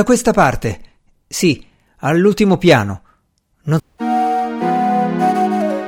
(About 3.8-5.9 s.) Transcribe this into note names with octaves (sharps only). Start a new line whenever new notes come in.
A#3 D#4 A#4 F#5
F3 G#3 B3 F4 B4 F#5
G#3 D#4 F#4 F#5
F#5
F#5
D#5
C#5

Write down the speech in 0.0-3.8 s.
questa parte. Sì, all'ultimo piano. Non